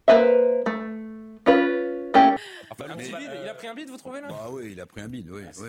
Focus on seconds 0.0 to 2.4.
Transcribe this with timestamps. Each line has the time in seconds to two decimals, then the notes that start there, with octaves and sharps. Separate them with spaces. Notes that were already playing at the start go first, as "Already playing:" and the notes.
0.08 A#3 C#4 B4 C5 E5
0.66 A3
1.46 C#4 F4 B4
2.14 A3 A#3 C#4 E4 G4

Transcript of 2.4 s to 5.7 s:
Enfin, il a pris un bide, vous trouvez là? Bah oui, il a pris un bide, oui.